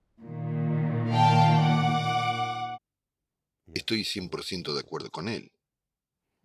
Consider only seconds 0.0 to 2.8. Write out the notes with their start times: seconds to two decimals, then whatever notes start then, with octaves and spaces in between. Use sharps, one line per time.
0.21 A#2 D#3
1.11 F5 G5 A5
1.59 F#5 D6